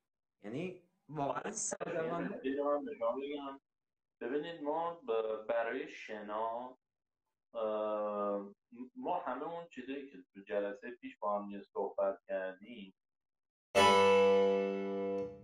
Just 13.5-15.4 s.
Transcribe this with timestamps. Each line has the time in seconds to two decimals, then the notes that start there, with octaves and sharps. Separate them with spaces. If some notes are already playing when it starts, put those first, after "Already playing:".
13.75 G2 D4 A4 D5 G#5 B5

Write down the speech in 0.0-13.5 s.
یعنی واقعا سرگران ببینید ما برای شنا ما همه اون چیزایی که تو جلسه پیش با هم صحبت کردیم